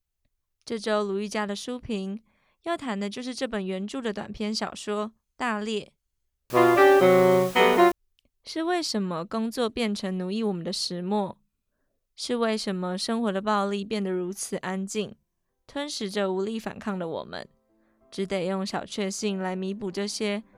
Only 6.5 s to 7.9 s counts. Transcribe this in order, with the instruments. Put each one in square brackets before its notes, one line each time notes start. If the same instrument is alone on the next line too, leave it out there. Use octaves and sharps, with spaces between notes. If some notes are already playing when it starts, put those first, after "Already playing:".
[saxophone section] B2 F4
C#4 D4 G4
C3 F#3
F#3 G3 A3 B3
F#3 F4